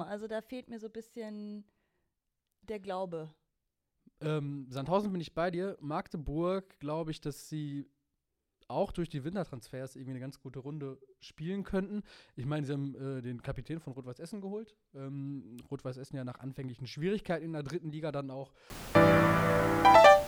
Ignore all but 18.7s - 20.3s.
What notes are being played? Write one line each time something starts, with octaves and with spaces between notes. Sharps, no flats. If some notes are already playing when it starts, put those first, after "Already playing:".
A1 G2 E3 D5
G5 B5
E5 A5
D5 G5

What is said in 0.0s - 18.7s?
Also da fehlt mir so ein bisschen der Glaube. Ähm, Sandhausen bin ich bei dir. Magdeburg glaube ich, dass sie auch durch die Wintertransfers irgendwie eine ganz gute Runde spielen könnten. Ich meine, sie haben äh, den Kapitän von Rot-Weiß Essen geholt. Ähm, Rot-Weiß Essen ja nach anfänglichen Schwierigkeiten in der dritten Liga dann auch